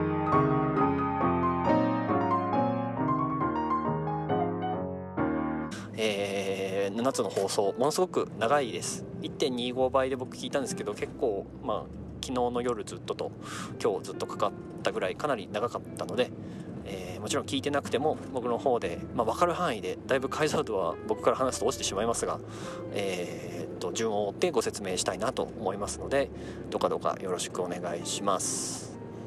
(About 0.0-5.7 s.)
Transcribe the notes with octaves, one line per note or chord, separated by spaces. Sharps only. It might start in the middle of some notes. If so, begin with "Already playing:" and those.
Already playing: F2 D#3 G#3
D#6
C#2 C3 D#3 G#3 C#6
F2 C#3 G#3 D#6
D#6
F2 C3 F3 C#6
C6
A#2 F#3 C4 D#4 A#5
G#2 F#3 C#4 F4 C#6
A#5
C6
A#2 F#3 C4 G#5
C#2 C3 D#3 A#5
C6
C#6
C#6
D#2 D#3 A#3 F4 C6
A#5
C6
D#2 D#3 G#3 D#4 A#5
G#5
G#2 F3 G#3 C4 D#4 F#5
F5
F#5
F#2 C#3 F#3
D#2 D#3 A#3 C#4 F4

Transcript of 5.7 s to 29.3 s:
えー、7つの放送ものすごく長いです。1.25倍で僕聞いたんですけど結構まあ昨日の夜ずっとと 今日ずっとかかったぐらいかなり長かったのでえー、もちろん聞いてなくても僕の方で、まあ、分かる範囲でだいぶ解像度は僕から話すと落ちてしまいますが、えー、と順を追ってご説明したいなと思いますのでどうかどうかよろしくお願いします。